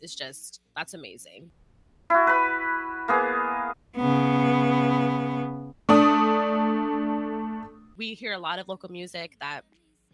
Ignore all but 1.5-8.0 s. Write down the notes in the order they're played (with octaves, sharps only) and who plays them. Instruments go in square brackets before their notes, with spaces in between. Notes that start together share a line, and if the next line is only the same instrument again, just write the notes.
[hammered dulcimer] E4 F#4
B4 B5
A#3 B3 G#4
[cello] C#3 B3
[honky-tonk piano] A3 D4 D#6